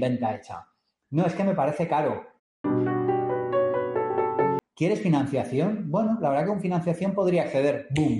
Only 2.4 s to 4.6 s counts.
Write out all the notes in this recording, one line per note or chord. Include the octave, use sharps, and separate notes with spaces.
B2 G3 D4
F#4
G4
B4
C#5
B4
A4
G4
A4
C#3 F#3 A4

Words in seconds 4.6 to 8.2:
¿Quieres financiación? Bueno, la verdad que con financiación podría acceder, ¡boom!